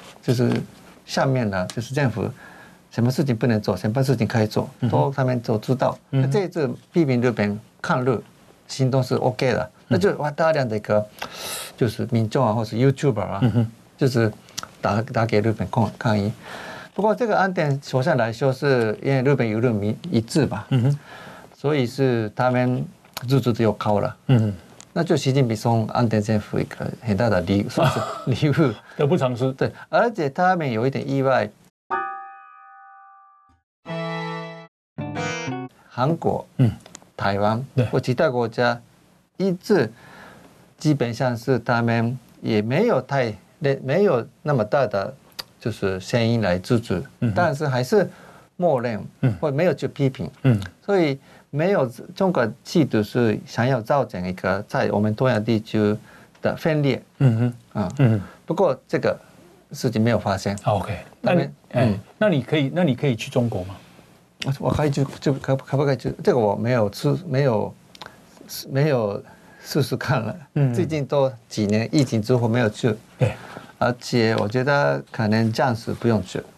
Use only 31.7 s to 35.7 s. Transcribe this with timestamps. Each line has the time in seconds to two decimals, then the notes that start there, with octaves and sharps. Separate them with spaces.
31.90 G5 D6 D#6 F#6 G#6 A6
33.87 E3 A4 E5
34.98 D2 G#2 D4
35.15 E3 A#3 B3
35.47 C3 F#4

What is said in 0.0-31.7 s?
就是下面呢，就是政府什么事情不能做，什么事情可以做，都他们都知道。那这一次批评日本抗日 行动是 OK 的。那就哇，大量的一个 就是民众啊，或是 YouTuber 啊，嗯、就是打打给日本抗抗议。不过这个案件首先来说，是因为日本舆论一一致吧，嗯、所以是他们支持度又高了。嗯，那就习近平送安田政府一个很大的礼，算是礼物， 得不偿失。对，而且他们有一点意外，